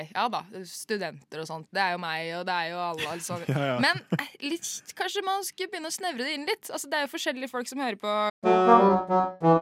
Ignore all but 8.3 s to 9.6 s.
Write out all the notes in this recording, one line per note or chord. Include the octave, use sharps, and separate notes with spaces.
F#3 A3
A#3
G3
F#3
F#3
E3